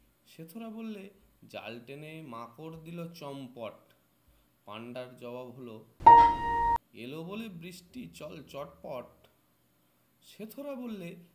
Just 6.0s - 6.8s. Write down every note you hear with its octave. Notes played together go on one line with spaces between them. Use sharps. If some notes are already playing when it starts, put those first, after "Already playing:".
A#5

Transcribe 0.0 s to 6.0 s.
সেথরা বললে, জাল টেনে মাকড় দিল চম্পট। পান্ডার জবাব হলো,